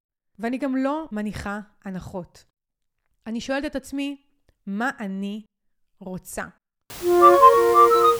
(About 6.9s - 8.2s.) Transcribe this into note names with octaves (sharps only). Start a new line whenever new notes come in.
F4
C#5 D6
C#6
A#4 C6
C#6
F4
A#4 D6
F4 E6
D#6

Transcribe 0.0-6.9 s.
ואני גם לא מניחה הנחות. אני שואלת את עצמי, מה אני רוצה?